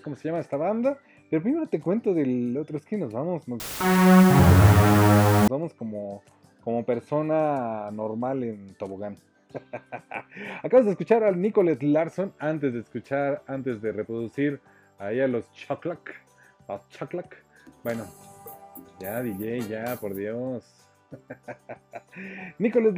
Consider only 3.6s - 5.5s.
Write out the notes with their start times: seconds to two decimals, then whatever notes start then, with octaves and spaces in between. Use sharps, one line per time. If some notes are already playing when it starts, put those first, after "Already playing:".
3.80 F#3
4.30 C#3
4.39 F2
4.49 F#2
4.59 G#2